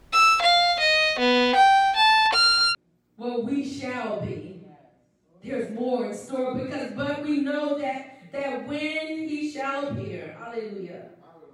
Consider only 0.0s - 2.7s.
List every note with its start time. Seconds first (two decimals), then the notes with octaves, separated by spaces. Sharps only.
0.12 E6
0.42 F5
0.79 D#5
1.19 B3
1.56 G5
1.96 A5
2.33 F6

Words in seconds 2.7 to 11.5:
what we shall be. There's more in store because but we know that that when he shall appear, hallelujah,